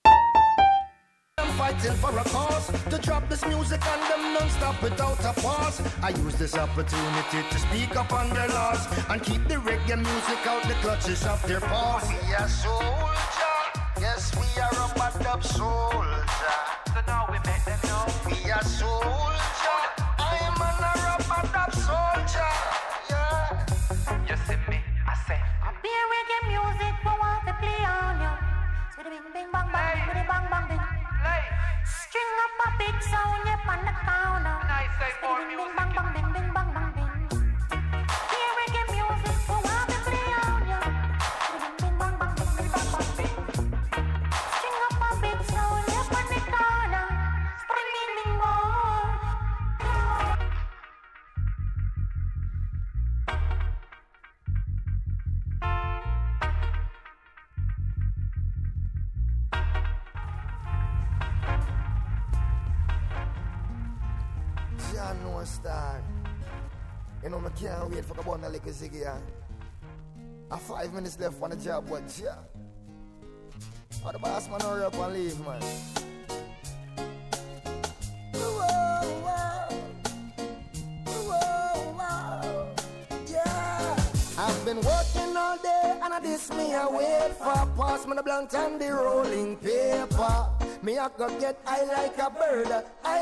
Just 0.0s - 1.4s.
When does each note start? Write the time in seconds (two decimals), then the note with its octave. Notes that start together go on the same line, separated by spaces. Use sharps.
0.05 A5
0.11 A#5
0.35 A5
0.58 G5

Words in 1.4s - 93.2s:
I'm fighting for a cause To drop this music and them non-stop without a pause I use this opportunity to speak up on their laws And keep the reggae music out the clutches of their paws We are soldier, yes we are rubber dub soldier. So now we make them know. We are soldier, I'm a rubber dub soldier. Yeah. You see me, I say. I'm being music, no one to play on you. String up a big sound, yep, on the corner. I say more music. Yeah. A five minutes left on the job, but yeah. Oh, the boss man hurry up and leave, man. I've been working all day and I this me I wait for a pass me the blunt and the rolling paper. Me I go get I like a bird, I